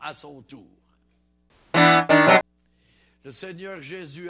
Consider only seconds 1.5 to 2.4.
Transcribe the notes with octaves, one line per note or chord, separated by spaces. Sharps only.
E3 B3 D4
D#3 D4
B2 F#3 G3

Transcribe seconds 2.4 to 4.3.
Le Seigneur Jésus